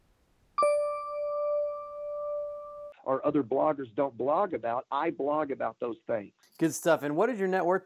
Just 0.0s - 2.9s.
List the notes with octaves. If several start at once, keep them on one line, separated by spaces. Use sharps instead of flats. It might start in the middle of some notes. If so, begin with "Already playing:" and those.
D5 D6